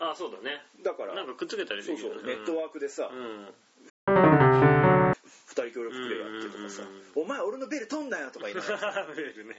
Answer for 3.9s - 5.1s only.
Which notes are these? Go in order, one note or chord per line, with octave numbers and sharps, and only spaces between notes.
G3
F#3
D#3
D3
C3
D3
F#3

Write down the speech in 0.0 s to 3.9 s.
あそうだねだから、なんかくっつけたりできるよねそうそう、ネットワークでさ、うん